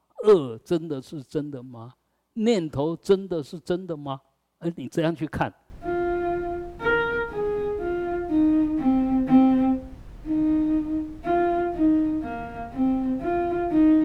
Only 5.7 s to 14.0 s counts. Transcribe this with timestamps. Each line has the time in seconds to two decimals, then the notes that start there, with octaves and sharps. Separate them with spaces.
5.83 F4
6.81 A#4
7.30 G#4
7.79 F4
8.29 D#4
8.78 C4
9.27 C4
10.26 D#4
11.24 F4
11.74 D#4
12.22 A#3
12.72 C4
13.20 F4
13.70 D#4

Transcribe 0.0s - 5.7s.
恶真的是真的吗？念头真的是真的吗？而你这样去看，